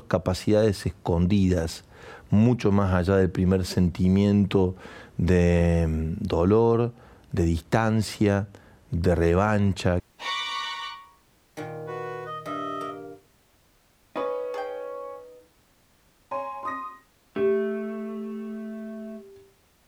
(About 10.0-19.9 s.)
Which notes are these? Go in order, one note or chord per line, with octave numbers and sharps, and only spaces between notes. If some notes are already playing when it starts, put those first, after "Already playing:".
A#5 B5 C#6 D6 F#6
A#2 D#3
F#4 B4
D#5
G2 D#5 E5
A#3
C#4 D#4 B4
G#4 G5
C#5 G#5 A#5 C6
C6 D#6 A#6
A3 G4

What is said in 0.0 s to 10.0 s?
capacidades escondidas, mucho más allá del primer sentimiento de mm, dolor, de distancia, de revancha